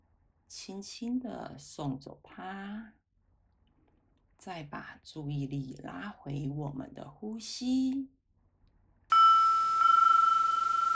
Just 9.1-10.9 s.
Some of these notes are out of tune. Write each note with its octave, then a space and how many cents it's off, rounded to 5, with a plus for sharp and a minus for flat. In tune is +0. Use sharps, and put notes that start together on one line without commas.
E6 +15
E6 +45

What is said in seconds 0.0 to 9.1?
轻轻的送走它，再把注意力拉回我们的呼吸，